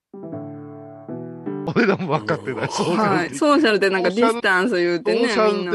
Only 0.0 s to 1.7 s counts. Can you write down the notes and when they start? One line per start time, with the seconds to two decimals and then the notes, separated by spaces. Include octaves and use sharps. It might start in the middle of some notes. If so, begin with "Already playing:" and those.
0.13 G3
0.23 E3
0.32 A2 D3
1.08 B2 E3
1.46 D3 G3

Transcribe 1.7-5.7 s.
俺らも分かってない。ソーシャはい。ソーシャルってなんかディスタンス言うてね、ソーシャみんな。